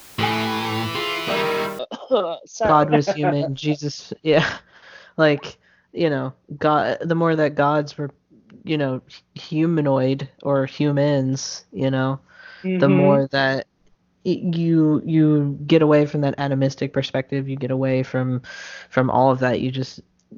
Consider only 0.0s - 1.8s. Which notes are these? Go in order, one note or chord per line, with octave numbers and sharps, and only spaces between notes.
A2 E3 G4 A4 G#5
F4 G#4
D#3 G3 D#4 E4 G4 D5 E5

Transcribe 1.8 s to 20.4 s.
God was human, Jesus, yeah, like you know, God. The more that gods were, you know, humanoid or humans, you know, the Mhm. more that you you get away from that animistic perspective, you get away from from all of that. You just